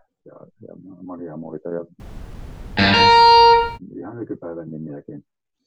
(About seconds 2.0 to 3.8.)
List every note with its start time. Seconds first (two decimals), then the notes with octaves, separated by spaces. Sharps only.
2.78 G2
2.94 A#4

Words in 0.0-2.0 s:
ja, ja monia muita ja